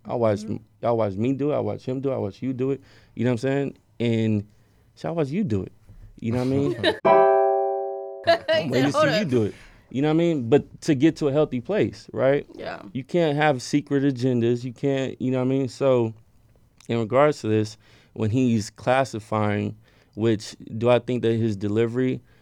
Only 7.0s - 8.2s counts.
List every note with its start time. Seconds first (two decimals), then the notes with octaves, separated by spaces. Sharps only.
7.05 G4 C#5 E5 G5 B5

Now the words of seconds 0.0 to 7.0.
I watch y'all watch me do it. I watch him do it. I watch you do it. You know what I'm saying? And so I watch you do it. You know what I mean?